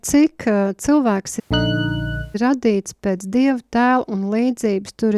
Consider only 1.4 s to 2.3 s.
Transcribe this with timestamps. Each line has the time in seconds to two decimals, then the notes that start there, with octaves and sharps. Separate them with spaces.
1.51 A#1 D3 D#4 F#6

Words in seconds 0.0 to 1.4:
cik uh, cilvēks